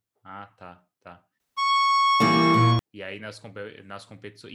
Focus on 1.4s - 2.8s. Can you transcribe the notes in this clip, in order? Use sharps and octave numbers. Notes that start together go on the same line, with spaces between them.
C#6
E3 G3 A#3
A#2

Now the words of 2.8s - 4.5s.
E aí nas, nas competições...